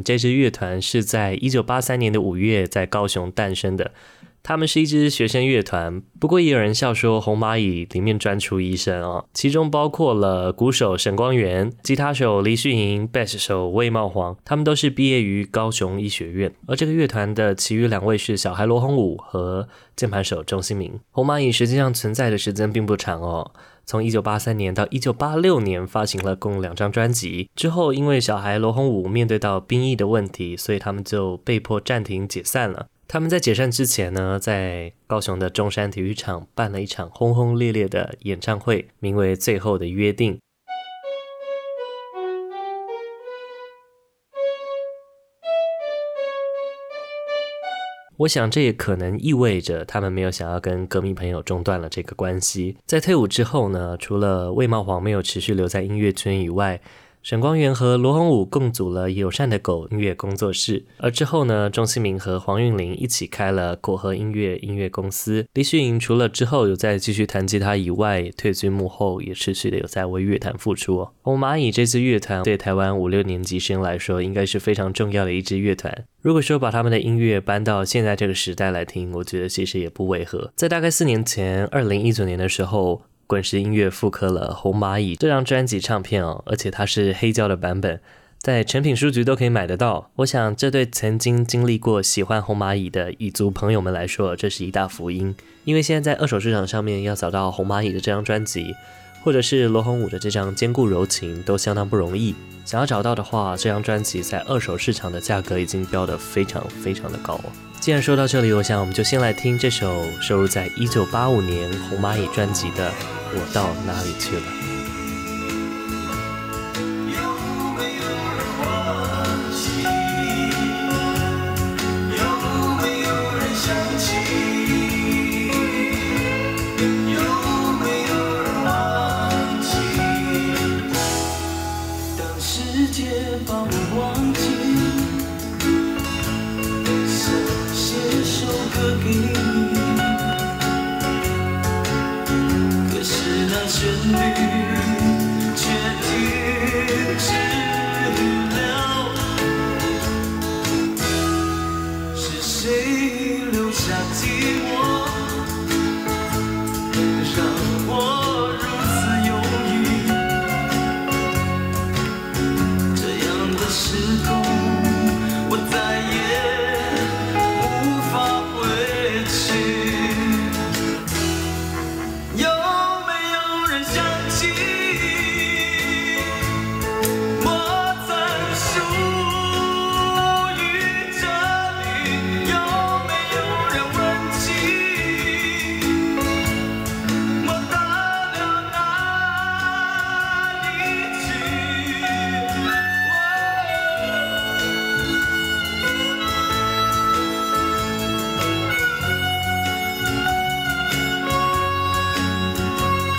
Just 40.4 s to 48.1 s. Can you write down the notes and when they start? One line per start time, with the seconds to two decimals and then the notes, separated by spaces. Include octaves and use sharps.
40.68 F#5
41.04 C#5
41.42 C#5
41.77 B4
42.15 F#4
42.51 G4
42.88 A#4
43.25 B4
44.34 C#5
45.44 E5
45.81 D5
46.17 C#5
46.54 C#5
46.90 D5
47.27 D5
47.63 F#5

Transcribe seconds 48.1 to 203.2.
我想这也可能意味着他们没有想要跟歌迷朋友中断了这个关系。在退伍之后呢，除了魏茂煌没有持续留在音乐圈以外，沈光源和罗红武共组了友善的狗音乐工作室，而之后呢，钟兴民和黄韵玲一起开了果核音乐音乐公司。黎旭颖除了之后有在继续弹吉他以外，退居幕后，也持续的有在为乐坛付出。红蚂蚁这支乐团对台湾五六年级生来说，应该是非常重要的一支乐团。如果说把他们的音乐搬到现在这个时代来听，我觉得其实也不违和。在大概四年前，二零一九年的时候。滚石音乐复刻了《红蚂蚁》这张专辑唱片哦，而且它是黑胶的版本，在诚品书局都可以买得到。我想，这对曾经经历过喜欢红蚂蚁的蚁族朋友们来说，这是一大福音。因为现在在二手市场上面要找到红蚂蚁的这张专辑，或者是罗红武的这张《坚固柔情》，都相当不容易。想要找到的话，这张专辑在二手市场的价格已经标得非常非常的高。既然说到这里，我想我们就先来听这首收录在一九八五年红蚂蚁专辑的《我到哪里去了》。